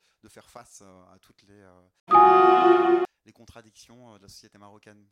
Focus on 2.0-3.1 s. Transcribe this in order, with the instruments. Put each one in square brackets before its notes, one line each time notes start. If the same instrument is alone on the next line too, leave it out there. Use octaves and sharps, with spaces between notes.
[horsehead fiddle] F4 F#4 [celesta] G#5 D#6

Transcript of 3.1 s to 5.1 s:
les, contradictions euh, de la société marocaine.